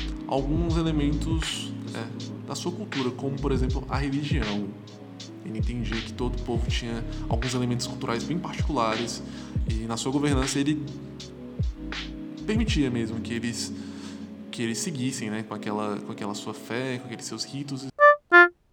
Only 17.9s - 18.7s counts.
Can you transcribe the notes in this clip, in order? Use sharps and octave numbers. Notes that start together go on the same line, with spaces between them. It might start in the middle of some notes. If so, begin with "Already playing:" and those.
D5
F4